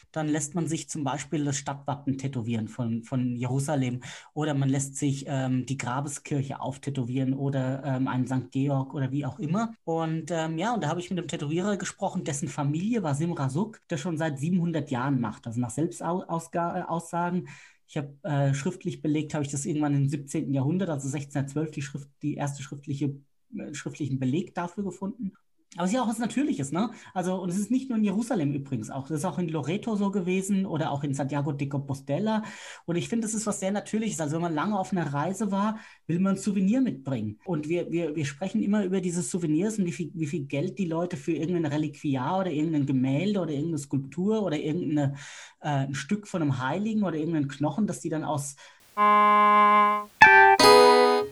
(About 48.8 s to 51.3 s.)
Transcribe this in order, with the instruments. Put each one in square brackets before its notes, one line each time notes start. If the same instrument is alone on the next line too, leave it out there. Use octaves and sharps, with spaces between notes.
[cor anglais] G#3
[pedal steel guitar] G4 G5 A5
[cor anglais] B3 [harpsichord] D#4 G#4 [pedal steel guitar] B4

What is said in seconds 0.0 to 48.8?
dann lässt man sich zum Beispiel das Stadtwappen tätowieren von, von Jerusalem oder man lässt sich ähm, die Grabeskirche auftätowieren oder ähm, einen St. Georg oder wie auch immer. Und ähm, ja, und da habe ich mit einem Tätowierer gesprochen, dessen Familie war Simra Suk, der schon seit 700 Jahren macht. Also nach Selbstaussagen ich habe äh, schriftlich belegt, habe ich das irgendwann im 17. Jahrhundert, also 1612, die Schrift, die erste schriftliche äh, schriftlichen Beleg dafür gefunden. Aber es ist ja auch was Natürliches, ne? Also, und es ist nicht nur in Jerusalem übrigens auch. Das ist auch in Loreto so gewesen oder auch in Santiago de Compostela. Und ich finde, das ist was sehr Natürliches. Also, wenn man lange auf einer Reise war, will man ein Souvenir mitbringen. Und wir, wir, wir sprechen immer über diese Souvenirs und wie viel, wie viel Geld die Leute für irgendein Reliquiar oder irgendein Gemälde oder irgendeine Skulptur oder irgendein äh, Stück von einem Heiligen oder irgendeinen Knochen, dass die dann aus